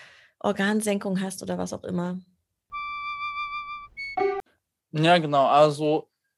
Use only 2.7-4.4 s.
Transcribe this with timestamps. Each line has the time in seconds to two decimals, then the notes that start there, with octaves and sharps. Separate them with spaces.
2.72 D6
3.97 C#7
4.17 F#4 G4 C#7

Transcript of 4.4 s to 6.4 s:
Ja, genau. Also